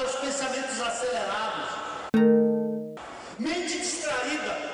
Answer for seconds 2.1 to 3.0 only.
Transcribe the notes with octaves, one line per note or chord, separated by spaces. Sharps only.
D#3 A3 A#5